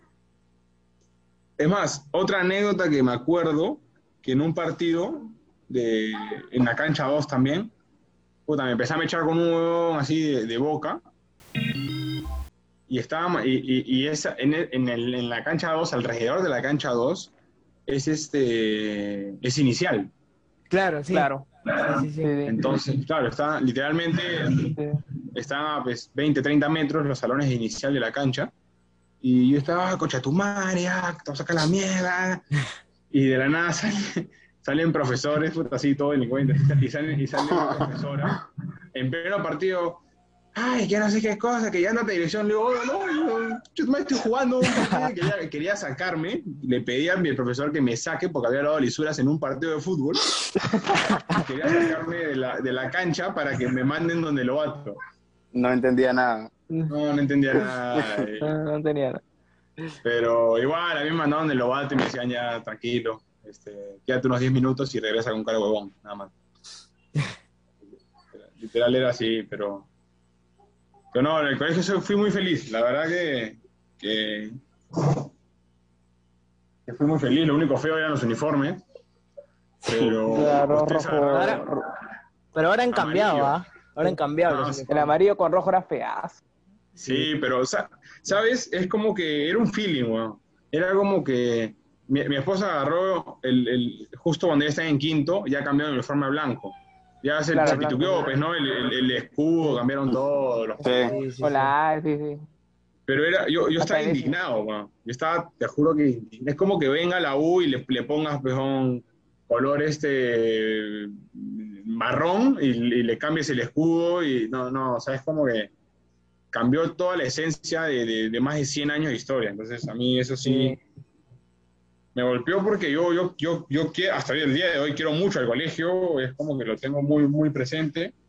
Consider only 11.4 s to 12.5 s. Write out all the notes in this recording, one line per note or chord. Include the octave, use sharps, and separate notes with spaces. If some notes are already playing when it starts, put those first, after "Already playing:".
C3 D#3 G#3 A#3
C3 C#4
C3 D#4
C2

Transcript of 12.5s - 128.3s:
y estaba, y, y, y esa, en, el- en, el- en la cancha 2, alrededor de la cancha 2, es este, es inicial. Claro, sí. Claro. Sí, sí, sí. Entonces, claro, está literalmente a pues, 20, 30 metros los salones de inicial de la cancha. Y yo estaba, "Ah, concha tu madre, ah, te vas a sacar la mierda. Y de la nada sale- salen profesores, puta, así todo delincuentes. Y salen, y sale una profesora en pleno partido. Ay, que no sé qué cosa, que ya anda dirección. Le digo, "Oh, no, no, yo me estoy jugando. un partido", Quería, quería sacarme. Le pedí a mi profesor que me saque porque había dado lisuras en un partido de fútbol. Quería sacarme de la, de la cancha para que me manden donde lo bato. No entendía nada. No, no entendía nada. eh, No, no tenía nada. Pero igual, a mí me mandaban de Lobato y me decían ya, tranquilo, este, quédate unos 10 minutos y regresa con cara de huevón, nada más. Literal era así, pero... Pero no, en el colegio soy- fui muy feliz, la verdad que... que que fui muy feliz, lo único feo eran los uniformes. Pero... Claro, ustedes rojo. agarraron- Ahora- Pero ahora han cambiado. ¿ah? Ahora han cambiado. No, los sí. uniformes. El amarillo con rojo era feazo. Sí, pero, sa- ¿sabes? Es como que era un feeling, weón. Era como que mi, mi esposa agarró el, el- justo cuando ya está en quinto, ya cambiaron el uniforme a blanco. Ya se, Claro, se pues, ¿no? El, el- el escudo, cambiaron todo. los- Sí. Sí, sí, sí. Hola, sí, sí. Pero era, yo, yo estaba indignado, weón. Yo estaba, te juro que indignado. es como que venga la U y le, le pongas, pues, un color este marrón y, y le cambies el escudo y no, no, o sea, es como que cambió toda la esencia de, de- de más de 100 años de historia. Entonces, a mí eso sí, me golpeó porque yo, yo, yo, yo hasta el día de hoy quiero mucho al colegio, es como que lo tengo muy, muy presente.